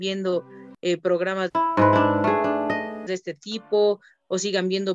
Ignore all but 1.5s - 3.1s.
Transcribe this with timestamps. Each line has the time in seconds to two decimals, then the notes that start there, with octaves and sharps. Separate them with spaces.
1.55 E4
1.77 G#2 G#3 B4
1.93 D4 E4
2.24 A3 G#4
2.44 D4
2.70 D#5